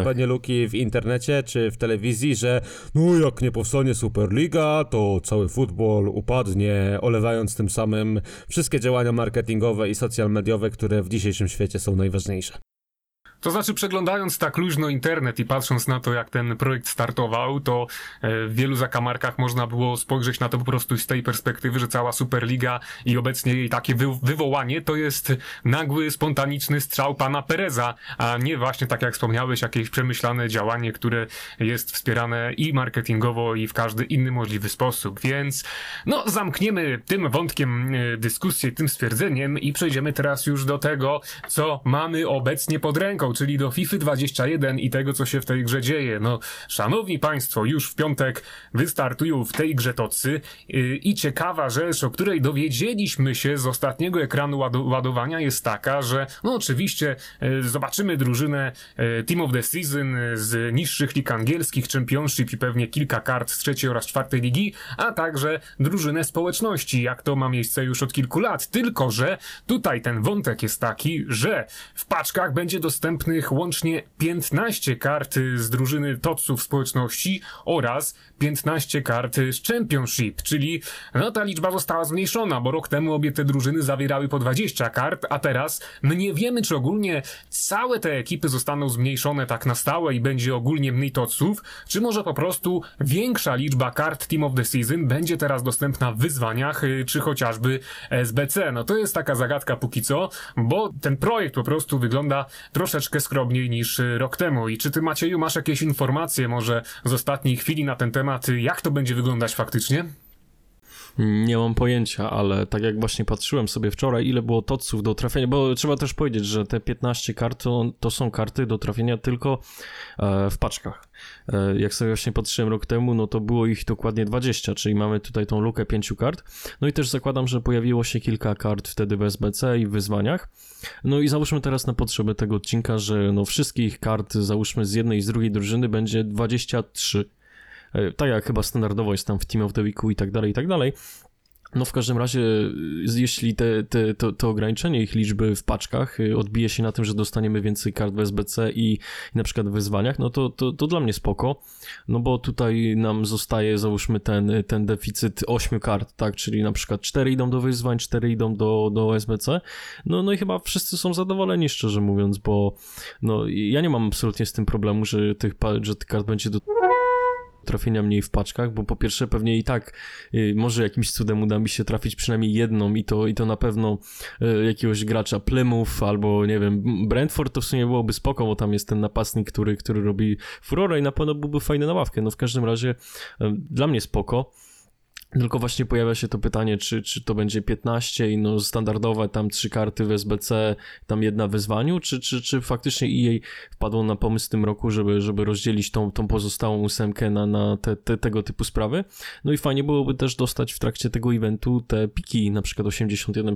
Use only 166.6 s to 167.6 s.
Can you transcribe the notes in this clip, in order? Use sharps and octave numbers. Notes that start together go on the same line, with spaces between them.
G#4
A#4
F#4
B4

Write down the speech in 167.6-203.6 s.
trafienia mniej w paczkach, bo po pierwsze pewnie i tak y, może jakimś cudem uda mi się trafić przynajmniej jedną i to, i to na pewno e, jakiegoś gracza Plymouth albo nie wiem, Brentford to w sumie byłoby spoko, bo tam jest ten napastnik, który, który robi furorę i na pewno byłby fajny na ławkę. No w każdym razie e, dla mnie spoko. Tylko właśnie pojawia się to pytanie, czy, czy to będzie 15 i no standardowe tam trzy karty w SBC, tam jedna w wyzwaniu, czy, czy, czy faktycznie EA wpadło na pomysł w tym roku, żeby, żeby rozdzielić tą, tą pozostałą ósemkę na, na te, te, tego typu sprawy. No i fajnie byłoby też dostać w trakcie tego eventu te piki, na przykład 81+,